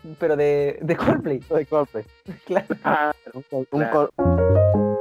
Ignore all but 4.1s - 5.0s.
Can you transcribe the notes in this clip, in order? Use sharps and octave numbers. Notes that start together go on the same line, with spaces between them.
C#4 F4
F2
A#4 C#5
G2
C5 D#5
G#2 G#4 C5